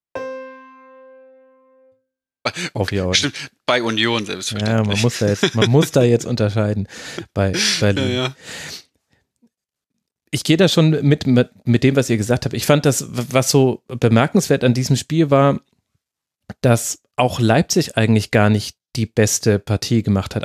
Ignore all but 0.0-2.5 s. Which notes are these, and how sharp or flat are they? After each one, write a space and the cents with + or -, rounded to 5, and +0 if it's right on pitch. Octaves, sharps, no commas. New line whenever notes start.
C4 -5 C5 +0